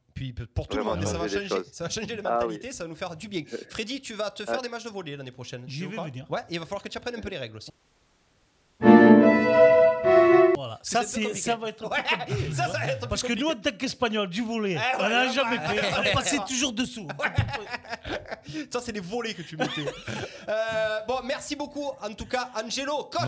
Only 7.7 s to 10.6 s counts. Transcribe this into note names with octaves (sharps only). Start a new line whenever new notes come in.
B2 A3 A#3 D4 F4 A4
B4 E5
F4 F#4 E5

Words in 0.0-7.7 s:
Puis pour tout le monde, et ça va changer ça va changer les Ah mentalités, ça va nous faire du bien. Freddy, tu vas te faire Ah. des matchs de volley l'année prochaine. J'y vais venir. Ouais, et il va falloir que tu apprennes un peu les règles aussi.